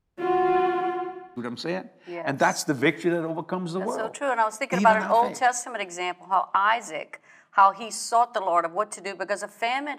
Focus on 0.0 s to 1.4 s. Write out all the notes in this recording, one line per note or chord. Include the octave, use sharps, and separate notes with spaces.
F4 F#4